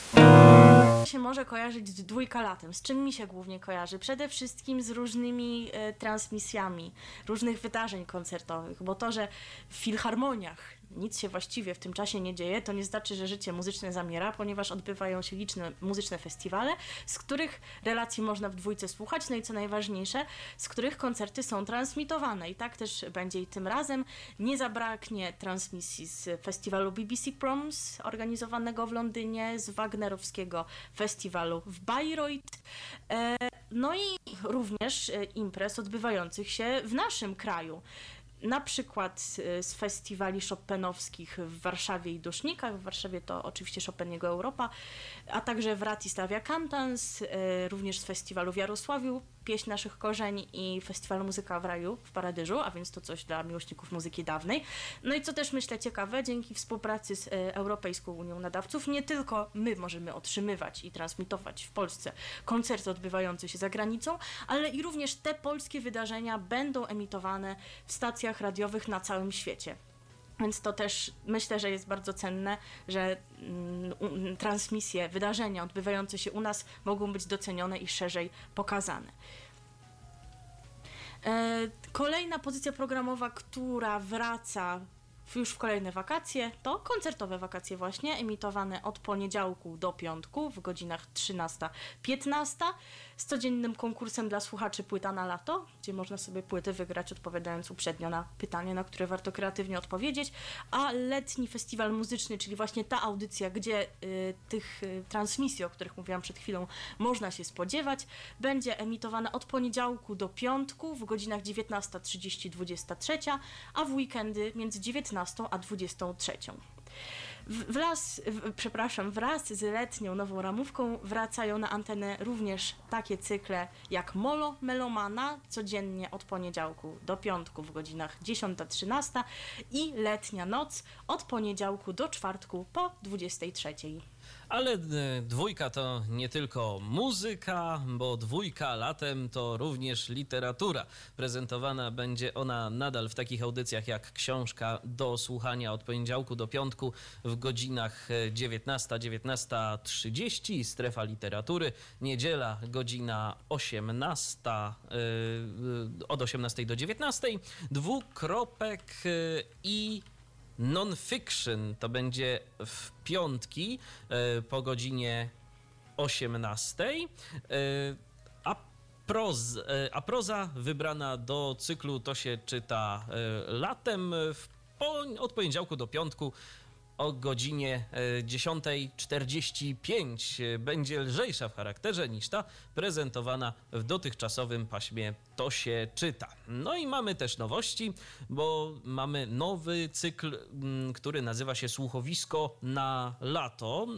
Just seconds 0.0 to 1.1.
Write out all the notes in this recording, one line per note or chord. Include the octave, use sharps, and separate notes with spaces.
A#2 D#3 A#3 B3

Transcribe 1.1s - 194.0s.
się może kojarzyć z dwójka latem? Z czym mi się głównie kojarzy? Przede wszystkim z różnymi e, transmisjami różnych wydarzeń koncertowych, bo to, że w filharmoniach nic się właściwie w tym czasie nie dzieje, to nie znaczy, że życie muzyczne zamiera, ponieważ odbywają się liczne muzyczne festiwale, z których relacji można w dwójce słuchać, no i co najważniejsze, z których koncerty są transmitowane. I tak też będzie i tym razem. Nie zabraknie transmisji z festiwalu BBC Proms organizowanego w Londynie, z Festiwalu w Bayreuth, e, no i również e, imprez odbywających się w naszym kraju. Na przykład e, z festiwali chopinowskich w Warszawie i Dusznikach. W Warszawie to oczywiście Chopin jego Europa, a także w Ratislavia Cantans, e, również z festiwalu w Jarosławiu, Pieśń naszych korzeni i festiwalu Muzyka w Raju w Paradyżu, a więc to coś dla miłośników muzyki dawnej. No i co też myślę ciekawe, dzięki współpracy z e, Europejską Unią Nadawców nie tylko my możemy otrzymywać i transmitować w Polsce koncerty odbywające się za granicą, ale i również te polskie wydarzenia będą emitowane w stacjach radiowych na całym świecie. Więc to też myślę, że jest bardzo cenne, że mm, transmisje, wydarzenia odbywające się u nas mogą być docenione i szerzej pokazane. E, Kolejna pozycja programowa, która wraca już w kolejne wakacje, to koncertowe wakacje właśnie, emitowane od poniedziałku do piątku w godzinach 13-15 z codziennym konkursem dla słuchaczy Płyta na lato, gdzie można sobie płyty wygrać odpowiadając uprzednio na pytanie, na które warto kreatywnie odpowiedzieć, a letni festiwal muzyczny, czyli właśnie ta audycja, gdzie y, tych y, transmisji, o których mówiłam przed chwilą, można się spodziewać, będzie emitowana od poniedziałku do piątku w godzinach 19.30-23, a w weekendy między 19 a 23. W- Wraz, przepraszam, wraz z letnią nową ramówką wracają na antenę również takie cykle jak Molo Melomana codziennie od poniedziałku do piątku w godzinach 10-13 i Letnia Noc od poniedziałku do czwartku po 23. Ale e, dwójka to nie tylko muzyka, bo dwójka latem to również literatura. Prezentowana będzie ona nadal w takich audycjach jak książka do słuchania od poniedziałku do piątku w godzinach e, 19, 19.30, strefa literatury, niedziela godzina 18, e, od 18 do 19, dwukropek e, i Non-fiction to będzie w piątki e, po godzinie 18. e, A, proz, e, a proza wybrana do cyklu to się czyta latem w, od poniedziałku do piątku o godzinie e, 10.45 e, będzie lżejsza w charakterze niż ta prezentowana w dotychczasowym paśmie To się czyta. No i mamy też nowości, bo mamy nowy cykl, mm, który nazywa się Słuchowisko na lato.